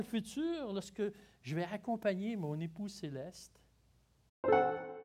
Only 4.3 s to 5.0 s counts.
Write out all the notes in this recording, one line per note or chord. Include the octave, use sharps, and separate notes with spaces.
A4 C5 F#5